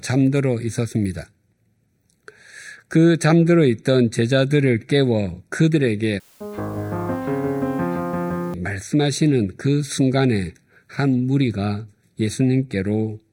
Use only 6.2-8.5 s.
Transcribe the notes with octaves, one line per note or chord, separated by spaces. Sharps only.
G#3
G#1
G#2
F3
C4
C#3
C#3
C4
F3
F3
F3
F3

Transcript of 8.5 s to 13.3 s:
말씀하시는 그 순간에 한 무리가 예수님께로